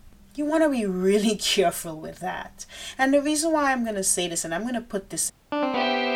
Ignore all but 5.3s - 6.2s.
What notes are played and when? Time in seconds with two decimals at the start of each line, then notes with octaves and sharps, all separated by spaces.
5.52 D4
5.63 C4
5.74 B3 G4 C5 E5 G5